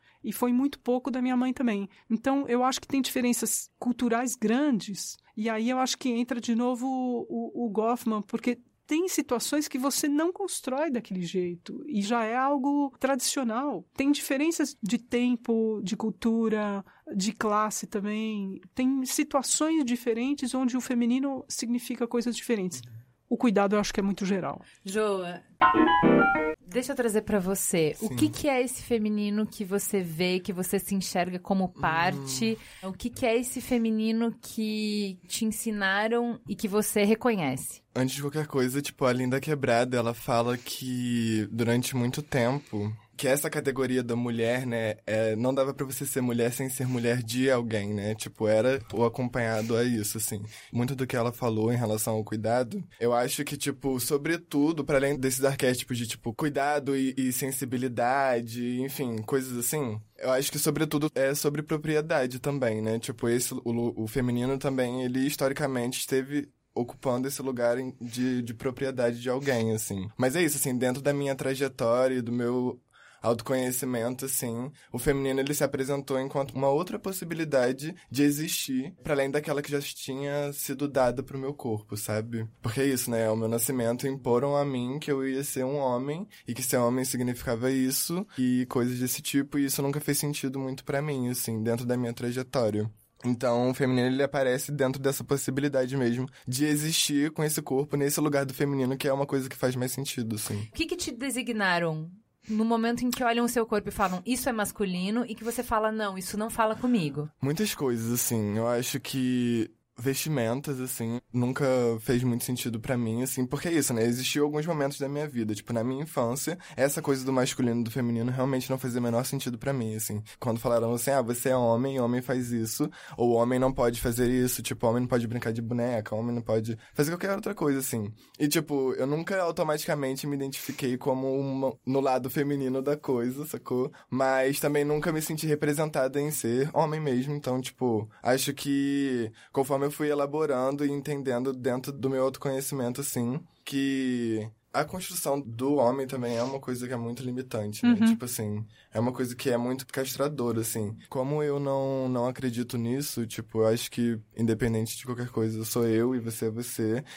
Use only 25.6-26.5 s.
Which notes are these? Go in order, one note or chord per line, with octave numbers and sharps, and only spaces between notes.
F#5 A#5 C6 E6 F#6
B3 D#4 F4 F#4 A4
G#5 B5
E3 G3 A#3 C4 D4
G5 F6
D#4 A#4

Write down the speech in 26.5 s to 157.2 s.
Deixa eu trazer para você. Sim. O que, que é esse feminino que você vê, que você se enxerga como parte? Hum. O que, que é esse feminino que te ensinaram e que você reconhece? Antes de qualquer coisa, tipo, a Linda Quebrada, ela fala que durante muito tempo que essa categoria da mulher, né, é, não dava para você ser mulher sem ser mulher de alguém, né? Tipo, era o acompanhado a isso, assim. Muito do que ela falou em relação ao cuidado, eu acho que, tipo, sobretudo, para além desses arquétipos de, tipo, cuidado e, e sensibilidade, enfim, coisas assim, eu acho que, sobretudo, é sobre propriedade também, né? Tipo, esse, o, o feminino também, ele historicamente esteve ocupando esse lugar de, de propriedade de alguém, assim. Mas é isso, assim, dentro da minha trajetória e do meu autoconhecimento, assim, o feminino ele se apresentou enquanto uma outra possibilidade de existir, para além daquela que já tinha sido dada pro meu corpo, sabe? Porque é isso, né? O meu nascimento imporam a mim que eu ia ser um homem e que ser homem significava isso e coisas desse tipo, e isso nunca fez sentido muito para mim, assim, dentro da minha trajetória. Então, o feminino ele aparece dentro dessa possibilidade mesmo de existir com esse corpo nesse lugar do feminino, que é uma coisa que faz mais sentido, assim. O que, que te designaram no momento em que olham o seu corpo e falam isso é masculino e que você fala não, isso não fala comigo? Muitas coisas, assim. Eu acho que vestimentas, assim, nunca fez muito sentido para mim, assim, porque é isso, né? Existiu alguns momentos da minha vida, tipo, na minha infância, essa coisa do masculino e do feminino realmente não fazia o menor sentido para mim, assim. Quando falaram assim, ah, você é homem, homem faz isso, ou homem não pode fazer isso, tipo, homem não pode brincar de boneca, homem não pode fazer qualquer outra coisa, assim. E, tipo, eu nunca automaticamente me identifiquei como uma, no lado feminino da coisa, sacou? Mas também nunca me senti representada em ser homem mesmo, então, tipo, acho que conforme eu fui elaborando e entendendo dentro do meu autoconhecimento, assim, que a construção do homem também é uma coisa que é muito limitante, né? Uhum. Tipo assim, é uma coisa que é muito castradora, assim. Como eu não, não acredito nisso, tipo, eu acho que, independente de qualquer coisa, eu sou eu e você é você.